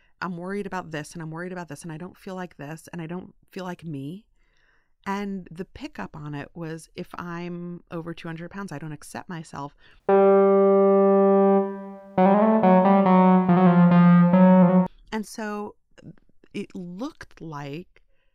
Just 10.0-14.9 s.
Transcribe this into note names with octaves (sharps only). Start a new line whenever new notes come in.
G3
F#3
G3
G#3
A3
F#3
G3
F#3
F3
F#3
F3
F3
F#3
F3
F#3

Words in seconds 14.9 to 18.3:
And so it looked like,